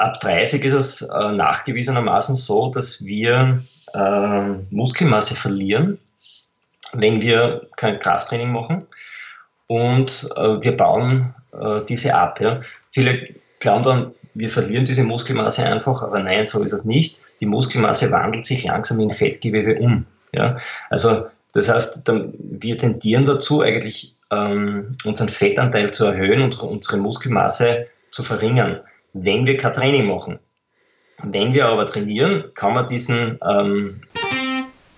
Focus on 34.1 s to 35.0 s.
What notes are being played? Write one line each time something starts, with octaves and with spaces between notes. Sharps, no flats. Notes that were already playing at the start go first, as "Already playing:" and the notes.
A#4
G4
C4